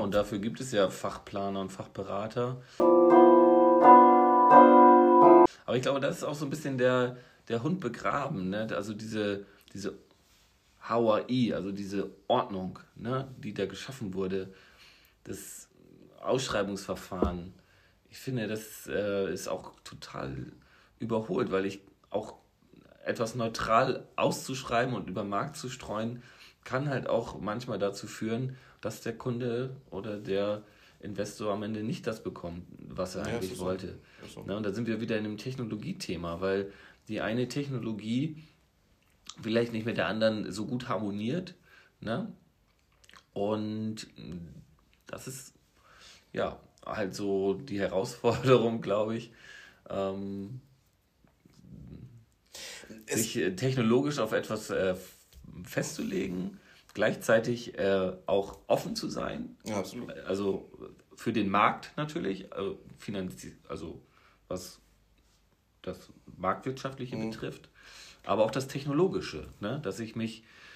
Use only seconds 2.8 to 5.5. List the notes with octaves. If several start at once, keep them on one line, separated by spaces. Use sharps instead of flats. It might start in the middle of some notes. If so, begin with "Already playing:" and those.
Already playing: F3 B3 E4 D5
F3 B3 E4 C5
B3 D4 F4
B3 D4 F4 C5
F3 A3 E4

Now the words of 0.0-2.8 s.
Ne? Und dafür gibt es ja Fachplaner und Fachberater.